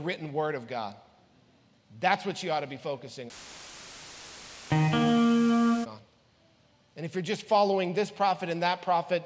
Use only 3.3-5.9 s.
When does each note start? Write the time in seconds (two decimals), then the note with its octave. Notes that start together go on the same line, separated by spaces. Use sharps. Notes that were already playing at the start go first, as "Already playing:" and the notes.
4.72 D#3
4.93 A#3